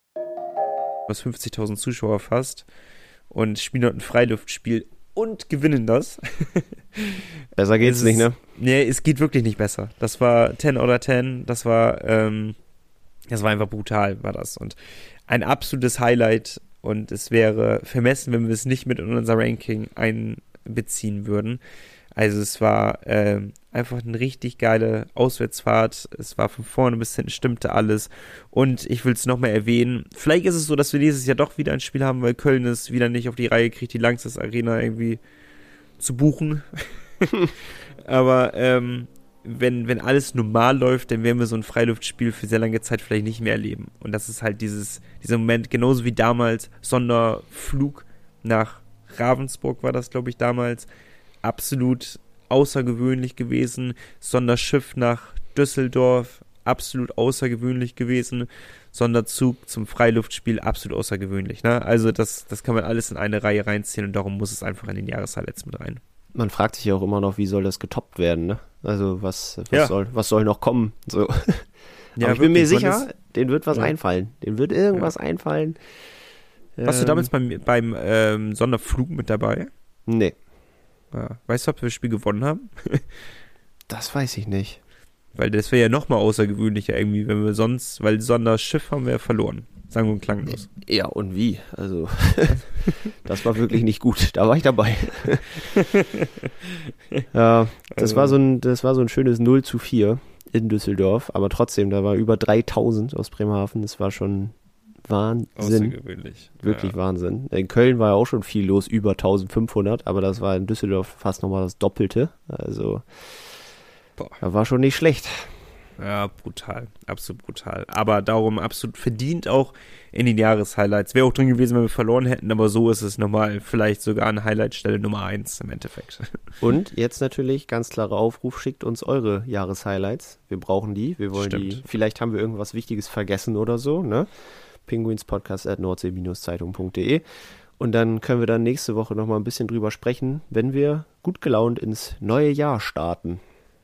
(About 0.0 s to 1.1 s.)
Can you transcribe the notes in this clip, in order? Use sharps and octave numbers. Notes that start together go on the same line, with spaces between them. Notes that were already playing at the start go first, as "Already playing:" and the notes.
F4 D#5
F5
F5
G#4 C#5 D#5 G5
F5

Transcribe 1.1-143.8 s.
was 50.000 Zuschauer fasst, und spielen dort ein Freiluftspiel und gewinnen das. Besser geht's es nicht, ne? Nee, es geht wirklich nicht besser. Das war 10 oder 10, das war, ähm, das war einfach brutal, war das. Und ein absolutes Highlight und es wäre vermessen, wenn wir es nicht mit in unser Ranking einbeziehen würden. Also es war äh, einfach eine richtig geile Auswärtsfahrt. Es war von vorne bis hinten stimmte alles. Und ich will es nochmal erwähnen. Vielleicht ist es so, dass wir dieses Jahr doch wieder ein Spiel haben, weil Köln es wieder nicht auf die Reihe kriegt, die Langstes Arena irgendwie zu buchen. Aber ähm, wenn, wenn alles normal läuft, dann werden wir so ein Freiluftspiel für sehr lange Zeit vielleicht nicht mehr erleben. Und das ist halt dieses, dieser Moment, genauso wie damals Sonderflug nach Ravensburg war das, glaube ich, damals absolut außergewöhnlich gewesen. Sonderschiff nach Düsseldorf, absolut außergewöhnlich gewesen. Sonderzug zum Freiluftspiel, absolut außergewöhnlich. Ne? Also das, das kann man alles in eine Reihe reinziehen und darum muss es einfach in den Jahreshighlights mit rein. Man fragt sich ja auch immer noch, wie soll das getoppt werden, ne? Also was, was, ja. soll, was soll noch kommen? So. Ja, Aber ich bin mir sicher, denen wird was ja. einfallen. Denen wird irgendwas einfallen. Warst ähm, du damals beim, beim ähm, Sonderflug mit dabei? Nee. Ja. Weißt du, ob wir das Spiel gewonnen haben? das weiß ich nicht. Weil das wäre ja nochmal außergewöhnlicher irgendwie, wenn wir sonst, weil Sonderschiff haben wir ja verloren. Sagen wir klanglos. Ja, und wie? Also, das war wirklich nicht gut. Da war ich dabei. ja, das also. war so ein, das war so ein schönes 0 zu 4 in Düsseldorf, aber trotzdem, da war über 3000 aus Bremerhaven. Das war schon Wahnsinn. Außergewöhnlich. Wirklich ja. Wahnsinn. In Köln war ja auch schon viel los, über 1500, aber das war in Düsseldorf fast nochmal das Doppelte. Also, Boah. das war schon nicht schlecht. Ja, brutal. Absolut brutal. Aber darum absolut verdient auch in den Jahreshighlights. Wäre auch drin gewesen, wenn wir verloren hätten, aber so ist es nochmal vielleicht sogar eine Highlightstelle Nummer eins im Endeffekt. Und jetzt natürlich ganz klarer Aufruf, schickt uns eure Jahreshighlights. Wir brauchen die. Wir wollen Stimmt. die. Vielleicht haben wir irgendwas Wichtiges vergessen oder so, ne? Penguinspodcast at nordsee-zeitung.de. Und dann können wir dann nächste Woche nochmal ein bisschen drüber sprechen, wenn wir gut gelaunt ins neue Jahr starten.